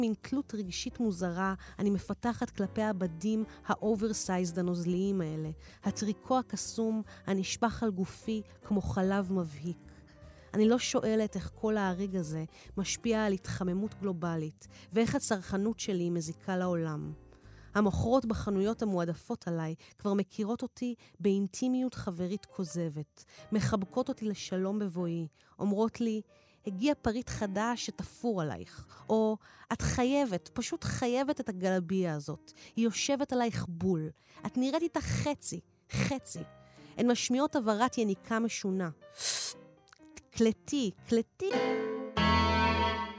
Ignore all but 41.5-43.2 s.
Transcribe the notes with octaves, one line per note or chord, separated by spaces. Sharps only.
A3 C4 B4
E2 G#3 A3 A#5